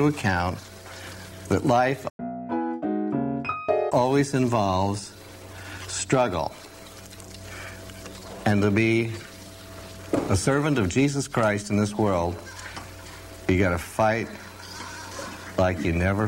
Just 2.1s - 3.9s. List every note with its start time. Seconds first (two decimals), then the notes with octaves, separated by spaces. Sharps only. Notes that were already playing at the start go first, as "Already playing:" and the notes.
2.19 B1
2.49 B3 E4 B4 G#5
2.82 G#3 D#4 F#4
3.12 D#2 C#3
3.45 D#6 D#7
3.68 F#4 G#4 A4 D5 D#5 F5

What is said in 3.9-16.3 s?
always involves struggle. And to be a servant of Jesus Christ in this world, you got to fight like you never